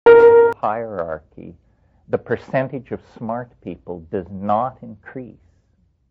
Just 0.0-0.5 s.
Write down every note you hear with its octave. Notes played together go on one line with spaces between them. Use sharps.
A#4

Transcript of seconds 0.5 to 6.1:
hierarchy, the percentage of smart people does not increase.